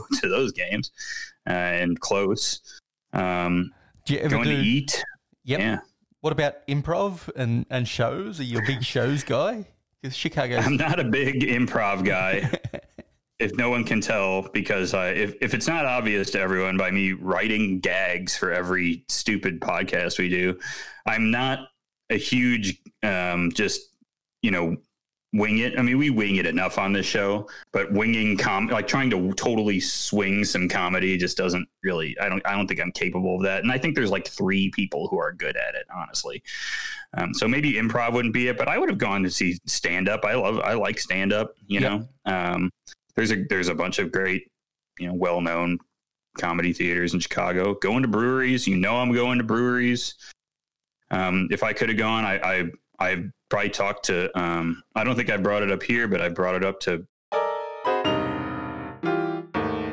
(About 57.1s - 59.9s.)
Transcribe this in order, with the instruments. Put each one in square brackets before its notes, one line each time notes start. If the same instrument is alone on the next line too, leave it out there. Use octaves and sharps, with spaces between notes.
[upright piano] A4 A#4 D5 D#5 G#5
C4 F#4 G#4 C5 D#5 B5
E1 G2 C3 D#4 D#5 F7
E3 G3 F4 G4
D#2 G#2 D#3 A3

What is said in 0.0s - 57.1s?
to those games uh, and close. Um, do you ever going do, to eat? Yep. Yeah. What about improv and, and shows? Are you a big shows guy? Because Chicago. I'm not a big improv guy. if no one can tell, because uh, if, if it's not obvious to everyone by me writing gags for every stupid podcast we do, I'm not a huge, um, just, you know, wing it. I mean, we wing it enough on this show, but winging com like trying to totally swing some comedy just doesn't really. I don't. I don't think I'm capable of that. And I think there's like three people who are good at it, honestly. Um, so maybe improv wouldn't be it, but I would have gone to see stand up. I love. I like stand up. You know. Um, there's a there's a bunch of great, you know, well known comedy theaters in Chicago. Going to breweries, you know, I'm going to breweries. Um, if I could have gone, I, I I probably talked to. Um, I don't think I brought it up here, but I brought it up to